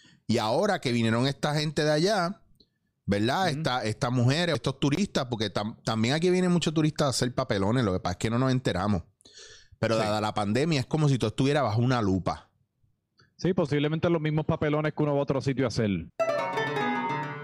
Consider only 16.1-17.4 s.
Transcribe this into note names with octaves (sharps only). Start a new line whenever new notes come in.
E5
D5
F#3 C#5
D3 A4
D3
B3 G#4
F#3
D3
D3